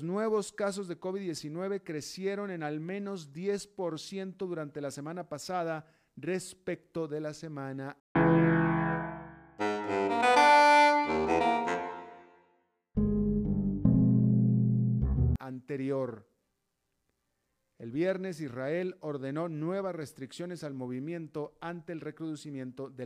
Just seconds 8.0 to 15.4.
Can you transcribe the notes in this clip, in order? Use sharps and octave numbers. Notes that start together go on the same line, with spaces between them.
C#2 E3
G#2
G2
A#3
B3
D4
D#2
E2
A#3
F2
G1 G#3
G1 G2
B2 F3 G#3 C4
C2
D#2 B2